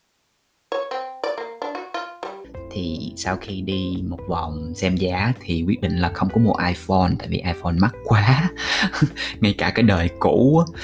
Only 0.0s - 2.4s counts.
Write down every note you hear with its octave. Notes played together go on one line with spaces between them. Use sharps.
C#5
C4
D5
A#3
D4
F#4
F4
G3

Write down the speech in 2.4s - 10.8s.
Thì sau khi đi một vòng xem giá thì quyết định là không có mua iPhone tại vì iPhone mắc quá. Ngay cả cái đời cũ